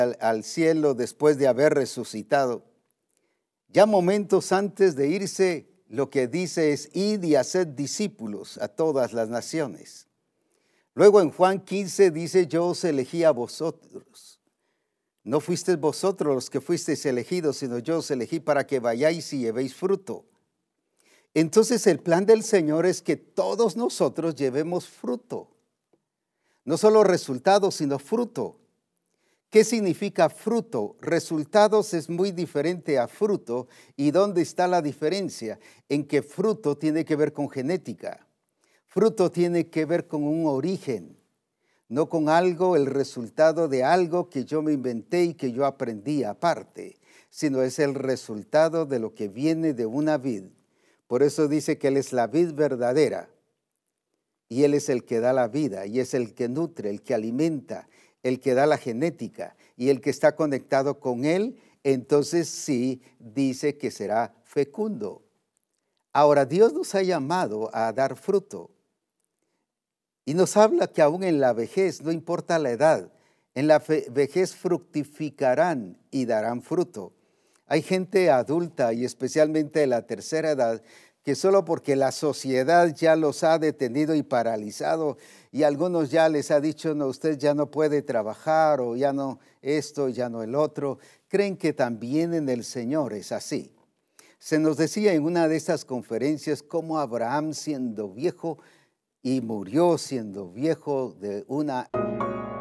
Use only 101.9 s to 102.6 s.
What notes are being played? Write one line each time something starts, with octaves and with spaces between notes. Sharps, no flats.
C2 A#2 G#3 D#5 D#6
C#5 C#6